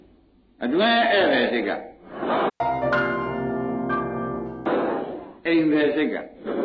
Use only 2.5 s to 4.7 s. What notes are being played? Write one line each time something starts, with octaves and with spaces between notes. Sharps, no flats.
C2 F5 A#5
C3 F3 A#3 D5
C6 F6
C2
C3 F3 A#3
C2
C3 F3 A#3
C2 D6 G6
C3 F3 A#3
C2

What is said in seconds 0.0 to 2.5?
အတွင်းဧည့်သည်စိတ်က